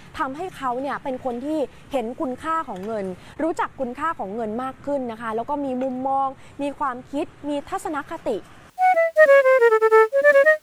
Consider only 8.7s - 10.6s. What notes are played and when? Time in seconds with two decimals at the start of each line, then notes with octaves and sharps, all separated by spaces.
8.79 F#5
8.95 E5
9.17 D#5
9.27 C#5
9.43 C5
9.60 A#4
9.70 A4
9.81 A4
9.91 A4
10.13 C#5
10.23 D5
10.33 C#5
10.45 D#5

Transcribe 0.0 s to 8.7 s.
ทำให้เขาเนี่ยเป็นคนที่เห็นคุณค่าของเงินรู้จักคุณค่าของเงินมากขึ้นนะคะ แล้วก็มีมุมมองมีความคิด มีทัศนคติ